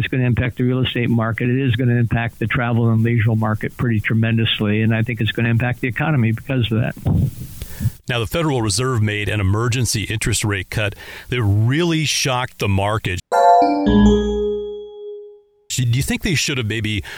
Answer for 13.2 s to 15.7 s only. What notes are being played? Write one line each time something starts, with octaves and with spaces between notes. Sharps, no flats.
B4 C#5 F5 G5 A5
D4
A#1 G#3
G#4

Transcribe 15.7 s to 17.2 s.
Do you think they should have maybe